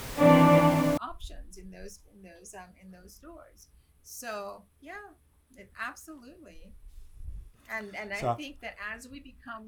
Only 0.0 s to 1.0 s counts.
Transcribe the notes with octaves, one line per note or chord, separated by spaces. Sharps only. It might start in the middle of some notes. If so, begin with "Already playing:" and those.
D#3 E3 C4 D4 D5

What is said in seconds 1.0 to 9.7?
options in those in those um in those stores. So yeah it, absolutely. And and so, i think that as we become